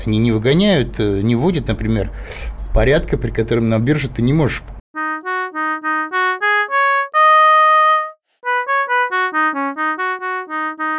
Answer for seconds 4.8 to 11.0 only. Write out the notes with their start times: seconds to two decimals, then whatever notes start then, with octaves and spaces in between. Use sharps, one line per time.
4.96 D#4
5.25 F#4
5.54 D#4
5.84 D#4
6.13 F#4
6.42 G#4
6.71 C#5
7.15 D#5
8.46 B4
8.68 C#5
8.89 B4
9.12 F#4
9.34 D#4
9.55 C#4
9.77 D#4
9.99 F#4
10.21 F#4
10.49 D#4
10.79 D#4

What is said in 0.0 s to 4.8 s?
Они не выгоняют, э, не вводят, например, порядка, при котором на бирже ты не можешь